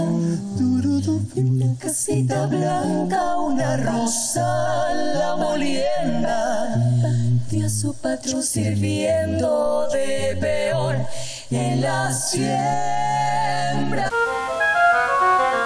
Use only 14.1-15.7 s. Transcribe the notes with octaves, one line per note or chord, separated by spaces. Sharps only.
A#4
C4
E5
G#5
F5
B3
C#5
F#4
C4
A#3